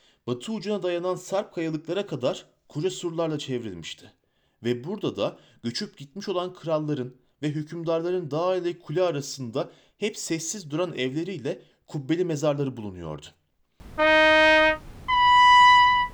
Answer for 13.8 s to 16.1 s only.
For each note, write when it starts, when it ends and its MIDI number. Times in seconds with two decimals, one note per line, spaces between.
13.99 14.70 63
15.10 16.03 83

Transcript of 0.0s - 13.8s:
batı ucuna dayanan sarp kayalıklara kadar koca surlarla çevrilmişti. Ve burada da göçüp gitmiş olan kralların ve hükümdarların dağ ile kule arasında hep sessiz duran evleriyle kubbeli mezarları bulunuyordu.